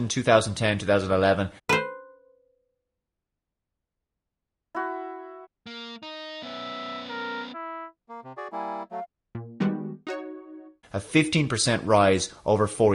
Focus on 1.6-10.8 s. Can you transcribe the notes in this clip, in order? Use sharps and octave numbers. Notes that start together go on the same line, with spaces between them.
B4 C5
E4 F#4
A#3
D#4
B3 C#4 E5
A#4
E4
A#3
C3
F#4 G#4 D5
G3 A#3 E4 G#5
F#3 A3 F5
A#2
D#3 G3 G#3 B3 F#4 G4
D#4 F#4 C#5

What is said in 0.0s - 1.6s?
in 2010, 2011,